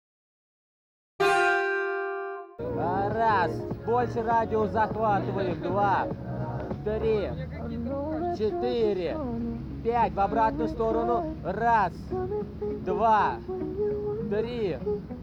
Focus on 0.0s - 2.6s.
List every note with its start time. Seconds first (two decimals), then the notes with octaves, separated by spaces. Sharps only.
1.20 F4 G4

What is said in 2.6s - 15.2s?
Раз. Больше радиус захватываем. Два, три, четыре, пять. В обратную сторону. Раз, два, три,